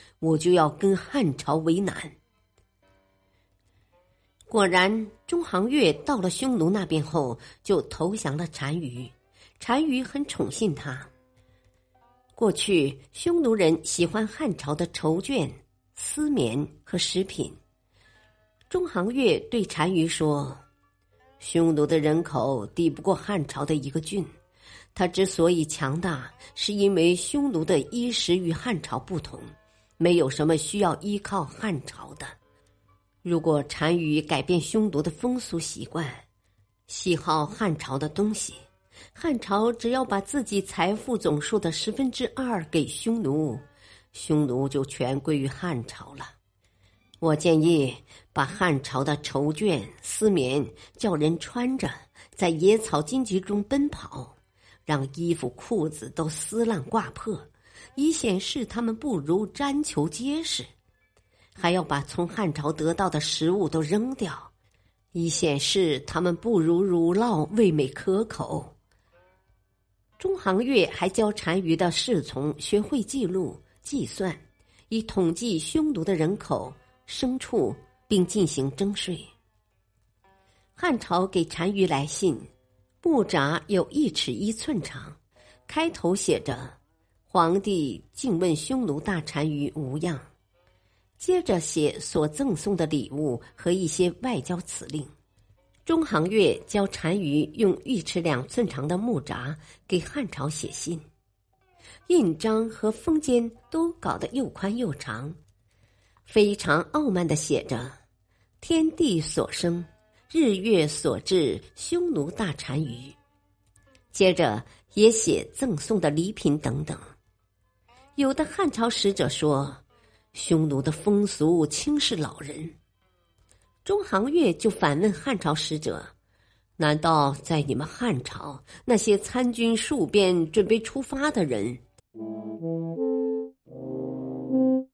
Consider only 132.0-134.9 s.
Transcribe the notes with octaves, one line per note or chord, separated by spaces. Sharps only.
A2 G#3 E4
E3
C4 A4
D#2 C3
C4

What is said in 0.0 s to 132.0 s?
我就要跟汉朝为难。果然，中行月到了匈奴那边后，就投降了单于。单于很宠信他。过去，匈奴人喜欢汉朝的绸绢、丝棉和食品。中行月对单于说：“匈奴的人口抵不过汉朝的一个郡。”他之所以强大，是因为匈奴的衣食与汉朝不同，没有什么需要依靠汉朝的。如果单于改变匈奴的风俗习惯，喜好汉朝的东西，汉朝只要把自己财富总数的十分之二给匈奴，匈奴就全归于汉朝了。我建议把汉朝的绸绢、丝棉叫人穿着，在野草荆棘中奔跑。让衣服裤子都撕烂挂破，以显示他们不如毡球结实；还要把从汉朝得到的食物都扔掉，以显示他们不如乳酪味美可口。中行月还教单于的侍从学会记录计算，以统计匈奴的人口、牲畜，并进行征税。汉朝给单于来信。木札有一尺一寸长，开头写着“皇帝敬问匈奴大单于无恙”，接着写所赠送的礼物和一些外交辞令。中行月教单于用一尺两寸长的木札给汉朝写信，印章和封笺都搞得又宽又长，非常傲慢的写着“天地所生”。日月所至，匈奴大单于。接着也写赠送的礼品等等。有的汉朝使者说，匈奴的风俗轻视老人。中行月就反问汉朝使者：“难道在你们汉朝那些参军戍边准备出发的人，